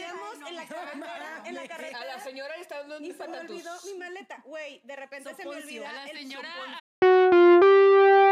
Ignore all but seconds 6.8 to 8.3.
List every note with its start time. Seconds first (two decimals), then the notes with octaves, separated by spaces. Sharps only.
7.02 F#4
7.32 F4
7.62 G4